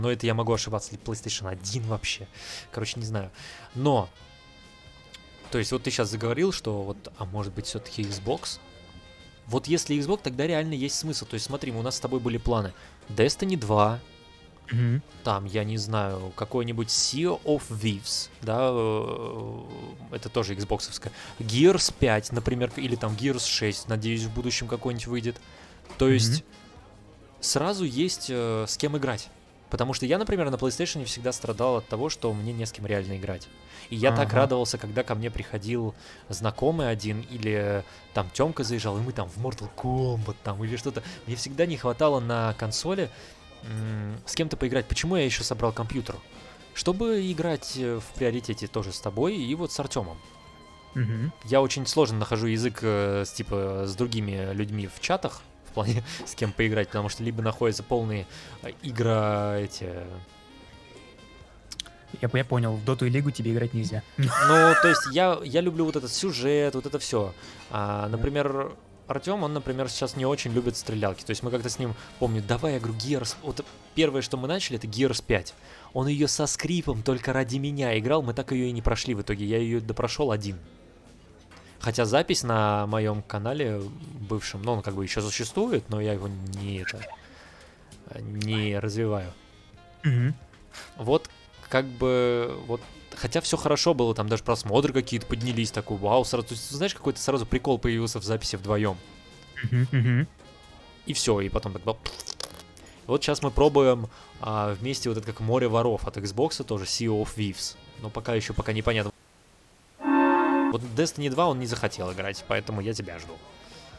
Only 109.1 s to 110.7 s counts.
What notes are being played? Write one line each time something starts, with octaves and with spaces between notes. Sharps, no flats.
C#4 D#4 F4 A5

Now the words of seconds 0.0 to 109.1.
Но это я могу ошибаться, или PlayStation 1 вообще. Короче, не знаю. Но, то есть вот ты сейчас заговорил, что вот, а может быть все-таки Xbox? Вот если Xbox, тогда реально есть смысл. То есть смотри, у нас с тобой были планы. Destiny 2, Мгм. там, я не знаю, какой-нибудь Sea of Thieves, да, э, это тоже Xboxовская. Gears 5, например, или там Gears 6, надеюсь, в будущем какой-нибудь выйдет. То есть сразу есть э, с кем играть. Потому что я, например, на PlayStation всегда страдал от того, что мне не с кем реально играть. И я так Ага. радовался, когда ко мне приходил знакомый один, или там Тёмка заезжал, и мы там в Mortal Kombat там, или что-то. Мне всегда не хватало на консоли с кем-то поиграть. Почему я еще собрал компьютер? Чтобы играть э, в приоритете тоже с тобой и вот с Артемом. Мгм. Я очень сложно нахожу язык э, с типа с другими людьми в чатах в плане с кем поиграть, потому что либо находятся полные э, игра эти. Я, я понял, в Доту и Лигу тебе играть нельзя. Ну, то есть я я люблю вот этот сюжет, вот это все. например, Артем, он, например, сейчас не очень любит стрелялки. То есть мы как-то с ним, помню, давай, я говорю, Gears... Вот первое, что мы начали, это Gears 5. Он ее со скрипом только ради меня играл, мы так ее и не прошли в итоге. Я ее допрошел один. Хотя запись на моем канале бывшем, ну, он как бы еще существует, но я его не это не развиваю. Мгм. Вот как бы вот хотя все хорошо было, там даже просмотры какие-то поднялись, такой вау, сразу, то есть, знаешь, какой-то сразу прикол появился в записи вдвоем. И все, и потом так... Вот сейчас мы пробуем а, вместе вот это как море воров от Xbox, тоже Sea of Thieves. Но пока еще пока непонятно.